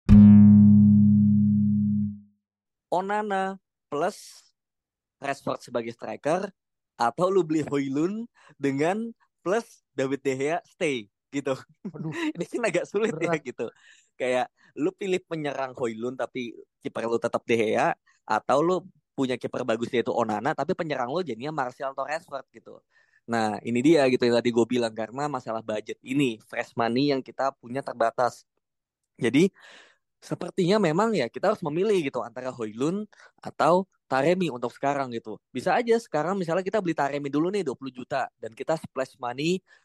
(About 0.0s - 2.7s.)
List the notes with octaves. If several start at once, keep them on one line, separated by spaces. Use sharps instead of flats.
G#2 C#3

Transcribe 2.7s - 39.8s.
Onana plus Rashford sebagai striker atau lu beli Hoylun dengan plus David De Gea stay gitu. Aduh, ini kan agak sulit ya, berat. ya gitu. Kayak lu pilih penyerang Hoylun tapi kiper lu tetap De Gea atau lu punya kiper bagus yaitu Onana tapi penyerang lu jadinya Martial atau Rashford gitu. Nah, ini dia gitu yang tadi gue bilang karena masalah budget ini, fresh money yang kita punya terbatas. Jadi sepertinya memang ya kita harus memilih gitu antara Hoylun atau Taremi untuk sekarang gitu. Bisa aja sekarang misalnya kita beli Taremi dulu nih 20 juta dan kita splash money